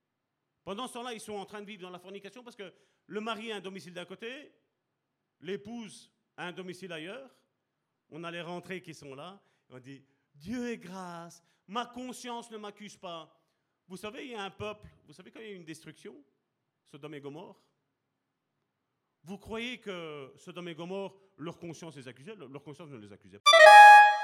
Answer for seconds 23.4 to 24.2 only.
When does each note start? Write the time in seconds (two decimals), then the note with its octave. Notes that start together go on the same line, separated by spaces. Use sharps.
23.47 D6
23.53 E5
23.60 D#5
23.66 G#5